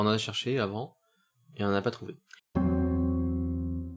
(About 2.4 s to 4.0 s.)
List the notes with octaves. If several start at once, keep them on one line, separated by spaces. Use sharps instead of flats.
E2 F#3 C4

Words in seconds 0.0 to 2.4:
On en a cherché avant et on n'en a pas trouvé.